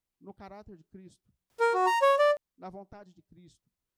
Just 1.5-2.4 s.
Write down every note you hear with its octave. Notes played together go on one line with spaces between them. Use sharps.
A#4
F#4
A#5
C#5
D5